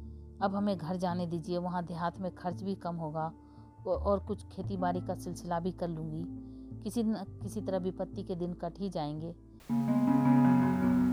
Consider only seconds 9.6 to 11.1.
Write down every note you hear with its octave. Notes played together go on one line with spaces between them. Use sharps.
C#3 A#3
G#3 B3
C#3 C#4
C#3 B3
F#2
F#2
B1 B3